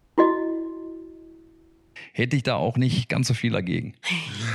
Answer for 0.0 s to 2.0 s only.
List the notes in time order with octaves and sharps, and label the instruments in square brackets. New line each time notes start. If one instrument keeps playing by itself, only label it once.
[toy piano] E4 F#4 D#5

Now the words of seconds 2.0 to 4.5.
hätte ich da auch nicht ganz so viel dagegen.